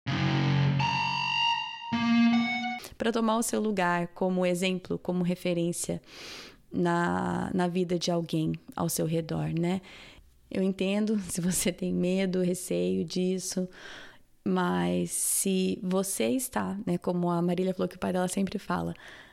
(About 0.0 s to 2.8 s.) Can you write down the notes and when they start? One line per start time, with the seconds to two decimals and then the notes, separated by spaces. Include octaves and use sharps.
0.07 F#2 C#3
0.80 A5 A#5
1.93 A#3
2.33 F#5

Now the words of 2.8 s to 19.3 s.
para tomar o seu lugar como exemplo, como referência na, na vida de alguém ao seu redor, né? Eu entendo se você tem medo, receio disso, mas se você está, né, como a Marília falou que o pai dela sempre fala,